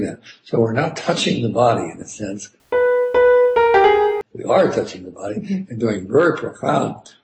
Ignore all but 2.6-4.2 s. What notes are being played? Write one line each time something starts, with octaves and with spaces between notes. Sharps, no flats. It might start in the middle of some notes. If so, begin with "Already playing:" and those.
B4
B4
A#4
G4
G#4